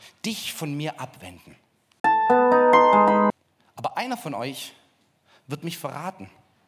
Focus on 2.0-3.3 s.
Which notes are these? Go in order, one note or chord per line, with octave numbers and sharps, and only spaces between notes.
A5
B3
D#4
C6
G#3
B5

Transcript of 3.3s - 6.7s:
Aber einer von euch wird mich verraten.